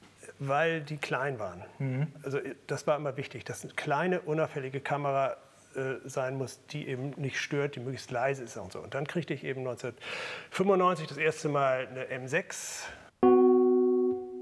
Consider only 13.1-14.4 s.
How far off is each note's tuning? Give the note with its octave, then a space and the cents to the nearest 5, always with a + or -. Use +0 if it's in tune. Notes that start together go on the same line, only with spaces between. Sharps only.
B3 +40 F#4 +0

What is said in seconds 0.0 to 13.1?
weil die klein waren. Mhm. Also das war immer wichtig, dass eine kleine, unauffällige Kamera äh, sein muss, die eben nicht stört, die möglichst leise ist und so. Und dann kriegte ich eben 1995 das erste Mal eine M6